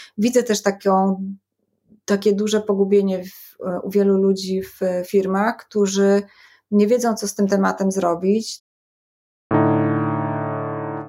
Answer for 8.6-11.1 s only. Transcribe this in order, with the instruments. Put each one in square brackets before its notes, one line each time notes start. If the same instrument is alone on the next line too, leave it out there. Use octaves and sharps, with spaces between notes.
[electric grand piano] A2 D3 D#4